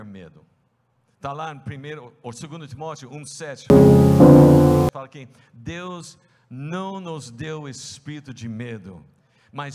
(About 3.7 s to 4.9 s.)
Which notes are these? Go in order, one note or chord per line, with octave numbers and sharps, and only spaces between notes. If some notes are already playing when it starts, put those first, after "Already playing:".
Already playing: F2 C#3 G#3 C#4 G#4
F2 D3 F3 B3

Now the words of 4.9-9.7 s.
fala que Deus não nos deu espírito de medo, mas